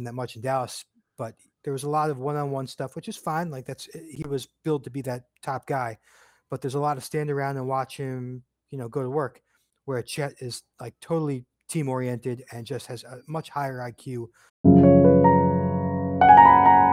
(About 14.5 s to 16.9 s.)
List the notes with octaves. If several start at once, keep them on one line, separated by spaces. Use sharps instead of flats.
F#2 C#3 F3
C#5
B4
A#5
F#5
G#5
A#5
B5
A#5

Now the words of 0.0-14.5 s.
him that much in Dallas, but there was a lot of one-on-one stuff, which is fine. Like that's he was built to be that top guy, but there's a lot of stand around and watch him, you know, go to work. Where Chet is like totally team oriented and just has a much higher IQ